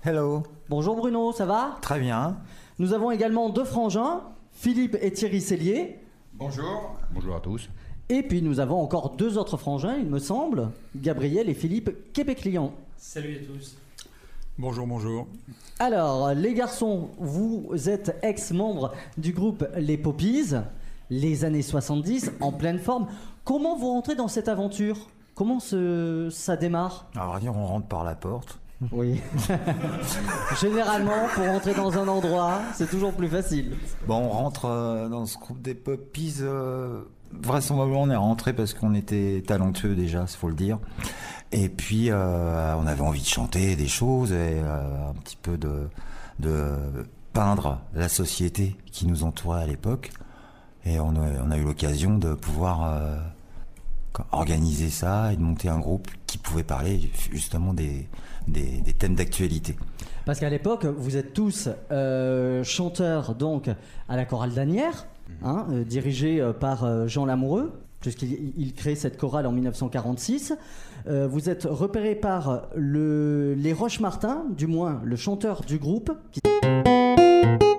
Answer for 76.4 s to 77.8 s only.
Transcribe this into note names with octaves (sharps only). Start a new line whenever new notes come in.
G#4
C3
B3
F4
A#2
G#4